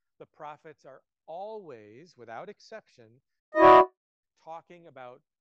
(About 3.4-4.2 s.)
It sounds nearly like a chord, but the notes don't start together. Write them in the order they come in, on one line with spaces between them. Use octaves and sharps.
D#5 E4 F#4 D5